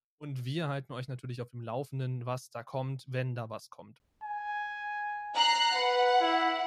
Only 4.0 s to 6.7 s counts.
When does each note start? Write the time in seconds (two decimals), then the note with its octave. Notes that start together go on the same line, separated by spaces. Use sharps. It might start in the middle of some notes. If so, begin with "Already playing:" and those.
4.24 G#5
5.35 A#5 F#6 C7
5.75 B4 F#5
6.21 E4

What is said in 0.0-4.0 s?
Und wir halten euch natürlich auf dem Laufenden, was da kommt, wenn da was kommt.